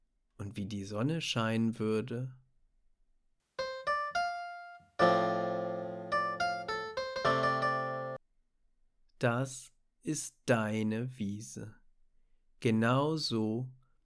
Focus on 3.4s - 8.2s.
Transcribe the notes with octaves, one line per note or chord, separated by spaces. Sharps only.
C5
D5
F5
A2 F3 C4 D5
D5
F5
A4
C5
C5
C3 A3 C4 D5
D5
D5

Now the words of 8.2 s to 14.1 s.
Das ist deine Wiese, genau so,